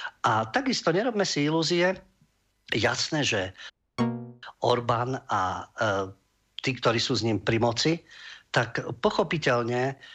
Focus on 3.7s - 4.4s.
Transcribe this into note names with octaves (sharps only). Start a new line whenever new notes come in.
B2 A#3 C#6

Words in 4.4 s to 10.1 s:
Orbán a e, tí, ktorí sú s ním pri moci, tak pochopiteľne,